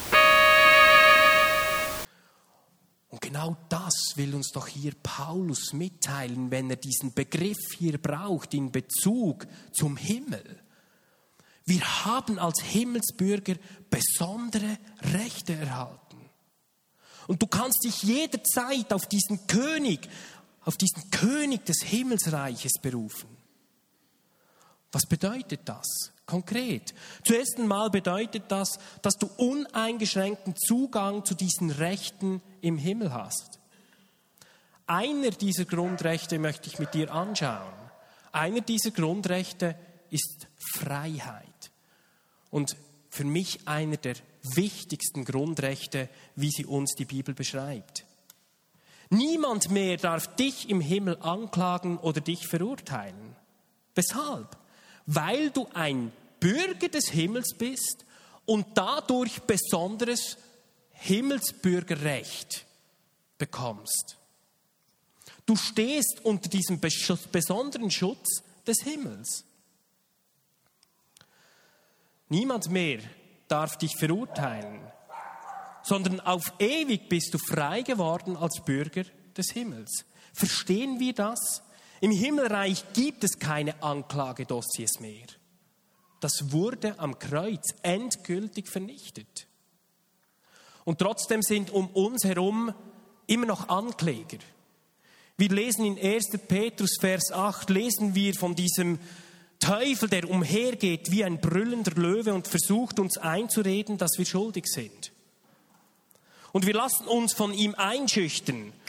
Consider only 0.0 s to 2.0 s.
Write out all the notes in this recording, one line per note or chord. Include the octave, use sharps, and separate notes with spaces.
C#5 D#5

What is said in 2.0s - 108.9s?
Und genau das will uns doch hier Paulus mitteilen, wenn er diesen Begriff hier braucht in Bezug zum Himmel. Wir haben als Himmelsbürger besondere Rechte erhalten. Und du kannst dich jederzeit auf diesen König, auf diesen König des Himmelsreiches berufen. Was bedeutet das konkret? Zuerst einmal bedeutet das, dass du uneingeschränkten Zugang zu diesen Rechten im Himmel hast. Einer dieser Grundrechte möchte ich mit dir anschauen. Einer dieser Grundrechte ist Freiheit. Und für mich einer der wichtigsten Grundrechte, wie sie uns die Bibel beschreibt. Niemand mehr darf dich im Himmel anklagen oder dich verurteilen. Weshalb? Weil du ein Bürger des Himmels bist und dadurch besonderes Himmelsbürgerrecht bekommst. Du stehst unter diesem besonderen Schutz des Himmels. Niemand mehr darf dich verurteilen, sondern auf ewig bist du frei geworden als Bürger des Himmels. Verstehen wir das? Im Himmelreich gibt es keine Anklagedossiers mehr. Das wurde am Kreuz endgültig vernichtet. Und trotzdem sind um uns herum immer noch Ankläger. Wir lesen in 1. Petrus Vers 8, lesen wir von diesem Teufel, der umhergeht wie ein brüllender Löwe und versucht uns einzureden, dass wir schuldig sind. Und wir lassen uns von ihm einschüchtern